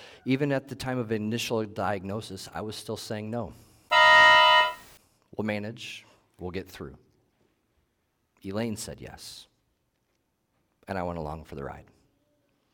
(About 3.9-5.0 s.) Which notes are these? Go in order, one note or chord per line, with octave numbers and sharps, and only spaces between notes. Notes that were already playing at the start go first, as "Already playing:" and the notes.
D#5 F5 A#5 B5 E6